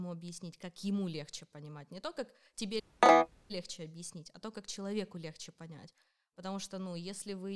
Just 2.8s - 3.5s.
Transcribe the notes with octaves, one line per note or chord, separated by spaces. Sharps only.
E3 F3 B3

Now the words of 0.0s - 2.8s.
ему объяснить, как ему легче понимать. Не то, как тебе